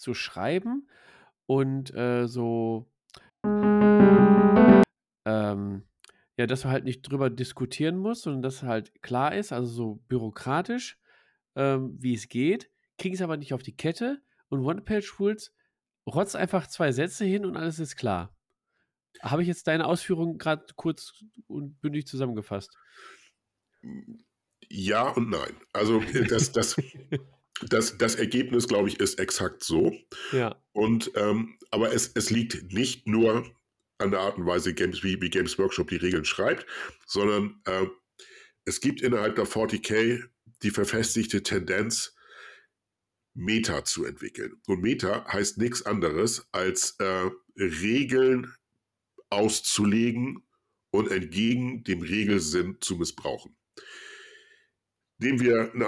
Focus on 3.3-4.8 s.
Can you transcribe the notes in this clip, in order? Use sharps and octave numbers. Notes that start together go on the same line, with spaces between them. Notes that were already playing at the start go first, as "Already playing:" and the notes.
G#3
G#3
G#3
G3
G#3
G3
G#3
A3 B3
G3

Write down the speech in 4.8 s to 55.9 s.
ähm, ja, dass man halt nicht drüber diskutieren muss, sondern dass halt klar ist, also so bürokratisch, ähm, wie es geht, kriegen es aber nicht auf die Kette und One-Page-Rules rotzt einfach zwei Sätze hin und alles ist klar. Habe ich jetzt deine Ausführungen gerade kurz und bündig zusammengefasst? Ja und nein. Also das, das, das, das Ergebnis, glaube ich, ist exakt so. Ja. Und ähm, aber es, es liegt nicht nur an der Art und Weise, Games, wie, wie Games Workshop die Regeln schreibt, sondern äh, es gibt innerhalb der 40k die verfestigte Tendenz, Meta zu entwickeln. Und Meta heißt nichts anderes, als äh, Regeln auszulegen und entgegen dem Regelsinn zu missbrauchen. Nehmen wir eine